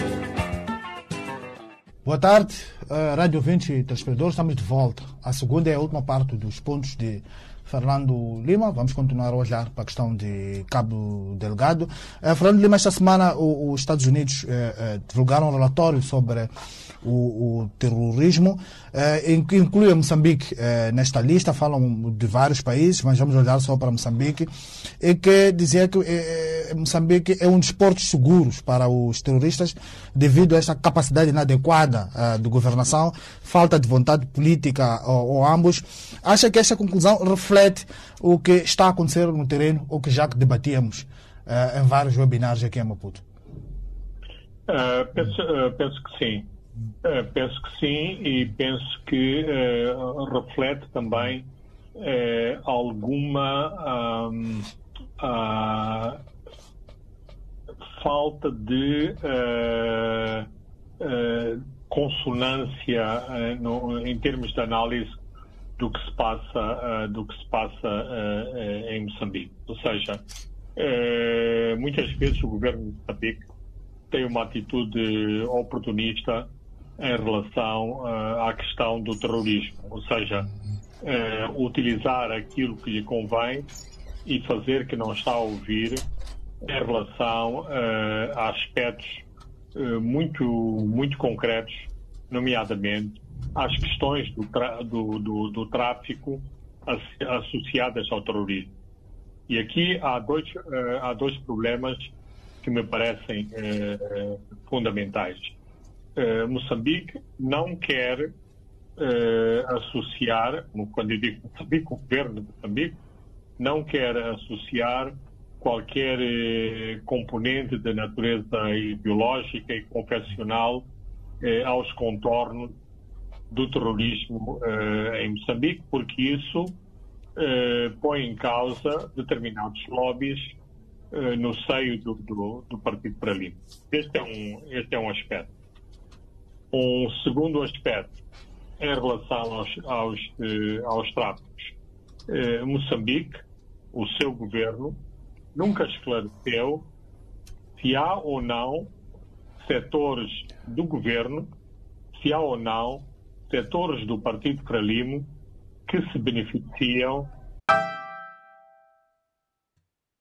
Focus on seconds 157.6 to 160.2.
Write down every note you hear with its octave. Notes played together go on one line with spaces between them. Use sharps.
E5 G5 D6 E6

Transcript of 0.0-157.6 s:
Boa tarde, uh, Rádio 20 telespectadores, estamos de volta. A segunda é a última parte dos pontos de Fernando Lima. Vamos continuar a olhar para a questão de Cabo Delgado. Eh, Fernando Lima, esta semana os Estados Unidos eh, eh, divulgaram um relatório sobre o, o terrorismo, que inclui a Moçambique nesta lista, falam de vários países, mas vamos olhar só para Moçambique, e que dizia que Moçambique é um dos portos seguros para os terroristas devido a esta capacidade inadequada de governação, falta de vontade política ou ambos. Acha que esta conclusão reflete o que está a acontecer no terreno, ou que já debatíamos eh, em vários webinars aqui em Maputo? Uh, penso, uh, penso que sim. Uh, penso que sim e penso que uh, reflete também uh, alguma um, uh, falta de uh, uh, consonância uh, no- em termos de análise do que se passa, uh, do que se passa uh, em Moçambique. Ou seja, muitas vezes o governo de Moçambique tem uma atitude oportunista em relação à questão do terrorismo, ou seja, utilizar aquilo que lhe convém e fazer que não está a ouvir em relação a aspectos muito, muito concretos, nomeadamente às questões do, do, do, do tráfico ass- associadas ao terrorismo. E aqui há dois, eh, há dois problemas que me parecem eh, fundamentais. Eh, Moçambique não quer associar, quando eu digo Moçambique, o governo de Moçambique não quer associar qualquer componente de natureza ideológica e confessional aos contornos do terrorismo eh, em Moçambique, porque isso eh, põe em causa determinados lobbies eh, no seio do, do, do Partido para. Este é, um, este é um aspecto. Um segundo aspecto, em relação aos, aos, aos tráficos. Moçambique, o seu governo, nunca esclareceu se há ou não setores do governo, se há ou não setores do Partido Frelimo que se beneficiam